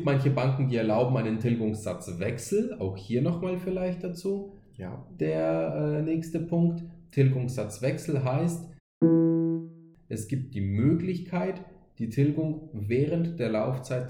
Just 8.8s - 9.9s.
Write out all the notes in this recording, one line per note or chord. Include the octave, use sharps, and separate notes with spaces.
E3